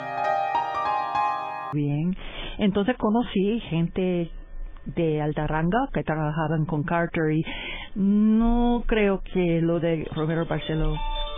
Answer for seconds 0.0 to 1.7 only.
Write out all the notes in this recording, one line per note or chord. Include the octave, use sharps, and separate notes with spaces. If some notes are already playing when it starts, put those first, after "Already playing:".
Already playing: C3 D#3 D5 D#5 F5 G5 G#5
G#5
D#5 G5
G5 A#5
D6
G#5 C6
G#5 C6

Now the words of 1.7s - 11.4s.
bien. Entonces conocí gente de alta ranga que trabajaban con Carter y no creo que lo de Romero Barceló